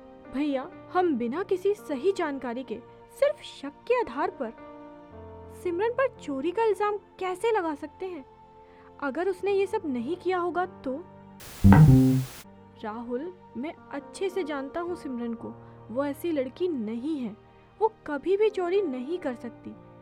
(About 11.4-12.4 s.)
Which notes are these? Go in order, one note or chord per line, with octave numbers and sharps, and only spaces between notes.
G2
D#3
C3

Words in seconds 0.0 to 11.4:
भैया, हम बिना किसी सही जानकारी के सिर्फ़ शक के आधार पर सिमरन पर चोरी का इल्ज़ाम कैसे लगा सकते हैं? अगर उसने ये सब नहीं किया होगा तो?